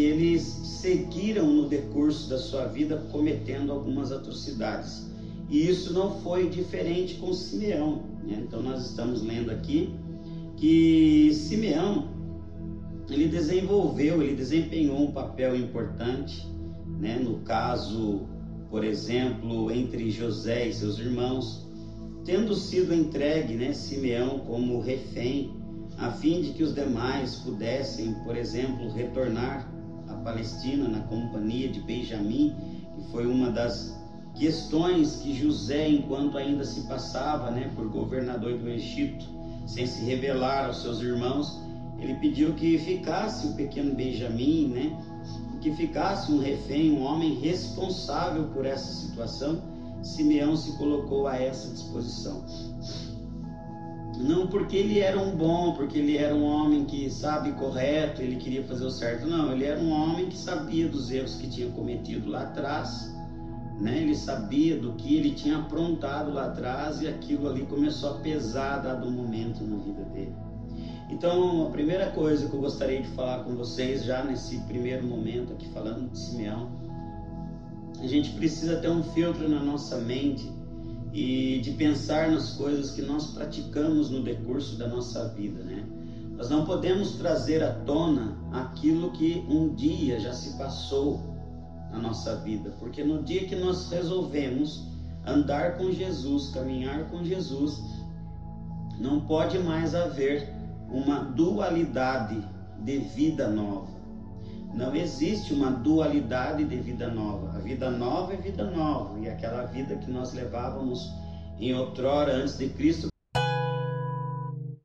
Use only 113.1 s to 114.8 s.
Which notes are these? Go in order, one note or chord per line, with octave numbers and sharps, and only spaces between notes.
C3 D#3 B4 G#5